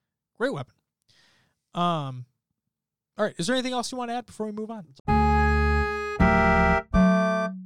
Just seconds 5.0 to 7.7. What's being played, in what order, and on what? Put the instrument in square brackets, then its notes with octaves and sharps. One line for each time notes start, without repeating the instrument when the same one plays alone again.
[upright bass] D2 [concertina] G#4 G#5
[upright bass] D1 F3 [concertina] G4 A#4 E5
[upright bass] F#3 [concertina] A3 D6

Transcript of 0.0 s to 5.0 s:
great weapon um all right is there anything else you want to add before we move on That's